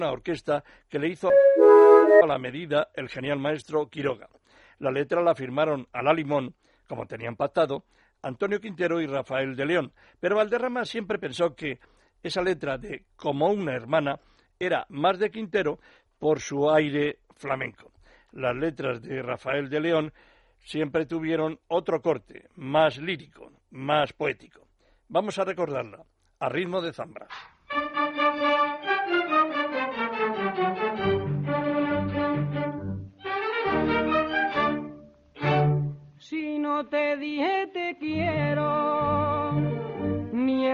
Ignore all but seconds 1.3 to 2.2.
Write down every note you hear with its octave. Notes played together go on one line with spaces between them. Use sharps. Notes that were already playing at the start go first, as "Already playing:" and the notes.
Already playing: C#5
E4 G#4 B4
E4 G#4 D#5